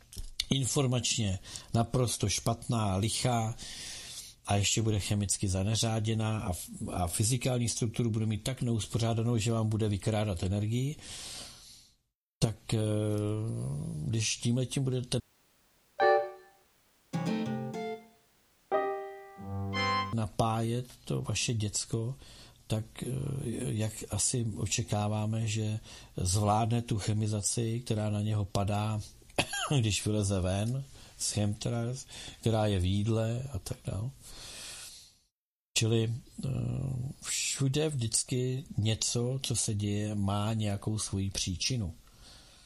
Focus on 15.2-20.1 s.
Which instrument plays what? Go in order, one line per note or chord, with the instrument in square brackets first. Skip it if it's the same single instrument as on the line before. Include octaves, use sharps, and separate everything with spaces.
[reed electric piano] F#4 A4 G5 [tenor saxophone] D5
[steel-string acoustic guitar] G2 C3 E3 C#5
A3 C4 D#4 A#4
C3
A4 F5
[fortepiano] G4 D#5
[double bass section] G2
[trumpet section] B3 C4 C6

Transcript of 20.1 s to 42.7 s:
napájet to vaše děcko, tak eh, jak asi očekáváme, že zvládne tu chemizaci, která na něho padá, když vyleze ven z chemtrails, která je v jídle a tak dále. Čili eh, všude vždycky něco, co se děje, má nějakou svoji příčinu.